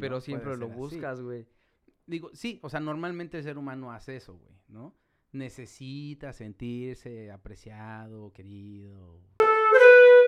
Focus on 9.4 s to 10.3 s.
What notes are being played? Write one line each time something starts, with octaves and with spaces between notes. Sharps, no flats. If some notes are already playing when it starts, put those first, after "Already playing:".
Already playing: A4
C5
B4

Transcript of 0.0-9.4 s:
Pero siempre lo buscas, güey. Digo, sí, o sea, normalmente el ser humano hace eso, güey, ¿no? Necesita sentirse apreciado, querido,